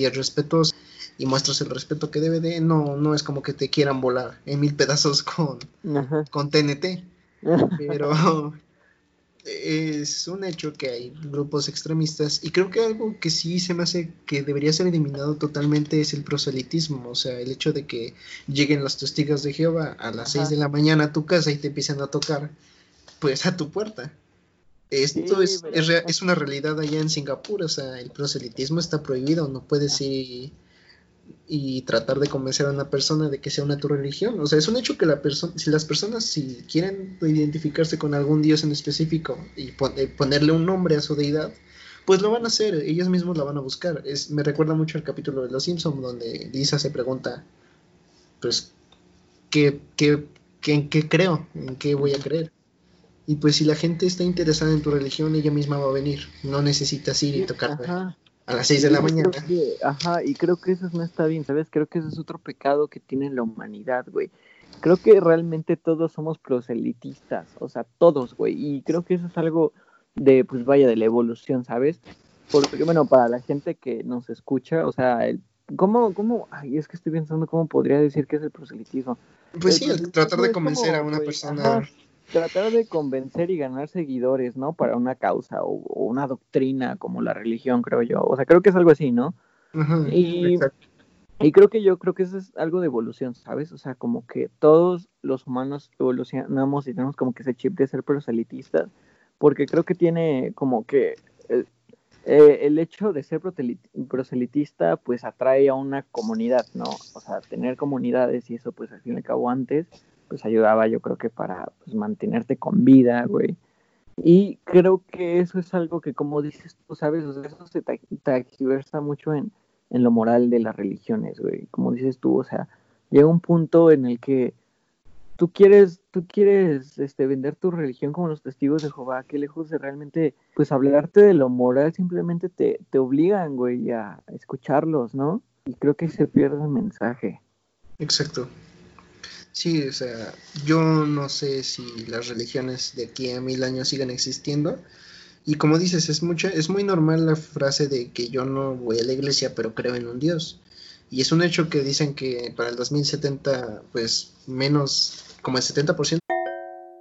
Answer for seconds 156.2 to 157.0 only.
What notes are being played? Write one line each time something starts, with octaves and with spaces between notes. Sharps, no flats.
F4 E5 F#5
C#5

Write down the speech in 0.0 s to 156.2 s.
es respetuosa y muestras el respeto que debe de, no, no es como que te quieran volar en mil pedazos con, con TNT, pero es un hecho que hay grupos extremistas y creo que algo que sí se me hace que debería ser eliminado totalmente es el proselitismo, o sea, el hecho de que lleguen los testigos de Jehová a las 6 de la mañana a tu casa y te empiezan a tocar pues a tu puerta. Esto es, es, una realidad allá en Singapur, o sea, el proselitismo está prohibido, no puedes ir y, tratar de convencer a una persona de que sea una tu religión. O sea, es un hecho que la persona, si las personas si quieren identificarse con algún dios en específico y eh, ponerle un nombre a su deidad, pues lo van a hacer, ellos mismos la van a buscar. Es, me recuerda mucho al capítulo de Los Simpsons donde Lisa se pregunta, pues, ¿qué, qué, qué, en qué creo? ¿En qué voy a creer? Y pues si la gente está interesada en tu religión, ella misma va a venir. No necesitas ir y tocar a las 6 de la mañana. ajá, y creo que eso no está bien, ¿sabes? Creo que eso es otro pecado que tiene la humanidad, güey. Creo que realmente todos somos proselitistas, o sea, todos, güey. Y creo que eso es algo de, pues vaya, de la evolución, ¿sabes? Porque, bueno, para la gente que nos escucha, o sea, el, ¿cómo, cómo? Ay, es que estoy pensando cómo podría decir que es el proselitismo. Pues sí, tratar de convencer a una persona tratar de convencer y ganar seguidores, ¿no? Para una causa o, una doctrina como la religión, creo yo. O sea, creo que es algo así, ¿no? y, y creo que yo creo que eso es algo de evolución, ¿sabes? O sea, como que todos los humanos evolucionamos y tenemos como que ese chip de ser proselitistas, porque creo que tiene como que el, eh, el hecho de ser proselitista pues atrae a una comunidad, ¿no? O sea, tener comunidades y eso pues al fin y al cabo antes pues ayudaba yo creo que para pues, mantenerte con vida, güey. Y creo que eso es algo que, como dices tú, sabes, o sea, eso se taxiversa mucho en, en lo moral de las religiones, güey. Como dices tú, o sea, llega un punto en el que tú quieres, tú quieres este, vender tu religión como los testigos de Jehová, que lejos de realmente, pues hablarte de lo moral, simplemente te, te obligan, güey, a escucharlos, ¿no? Y creo que se pierde el mensaje. Exacto. Sí, o sea, yo no sé si las religiones de aquí a mil años sigan existiendo. Y como dices, es mucha, es muy normal la frase de que yo no voy a la iglesia, pero creo en un Dios. Y es un hecho que dicen que para el 2070, pues menos, como el 70%